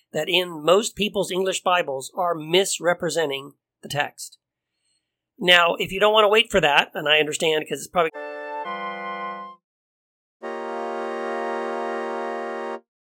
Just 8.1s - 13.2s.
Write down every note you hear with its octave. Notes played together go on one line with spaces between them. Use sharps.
D4 A4 C5 F#5 A5
F3 G3 B4 G5 C6
A#3 F4 G4 C#5 D#5 A#5